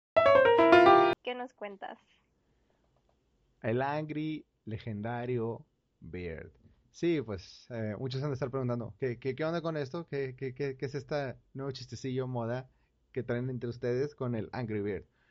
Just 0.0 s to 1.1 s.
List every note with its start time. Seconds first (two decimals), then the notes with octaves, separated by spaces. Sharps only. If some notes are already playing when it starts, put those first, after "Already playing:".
0.17 E5
0.26 C#5
0.35 C5
0.45 A#4
0.58 E4
0.72 F4
0.86 G4